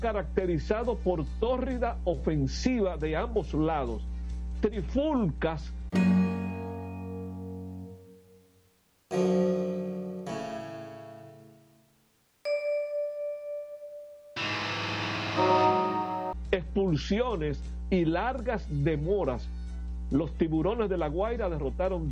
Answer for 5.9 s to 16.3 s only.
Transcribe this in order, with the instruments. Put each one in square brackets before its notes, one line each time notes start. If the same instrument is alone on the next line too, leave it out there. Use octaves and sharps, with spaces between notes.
[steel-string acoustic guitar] F#2 A#3 G#4 G#5
[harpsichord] F#2 D3 F3
A2 C#3
[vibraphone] D5
[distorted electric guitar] G#2 E3
[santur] F#3 D#4